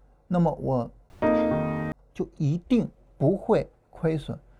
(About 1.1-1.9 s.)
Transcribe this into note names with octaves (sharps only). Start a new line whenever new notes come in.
F2 A#3 D#4
D#3